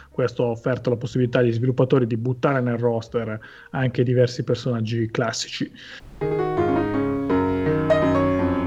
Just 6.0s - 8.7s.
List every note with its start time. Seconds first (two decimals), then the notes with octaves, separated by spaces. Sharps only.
6.21 D#3 G#4
6.31 G#4
6.39 F#4
6.57 G#2 F4
6.68 C#4
6.76 D#4
6.94 C#3 C#4
7.30 F#2 A#4
7.66 D#3
7.90 D#5
8.02 F#2
8.15 C#5
8.39 F2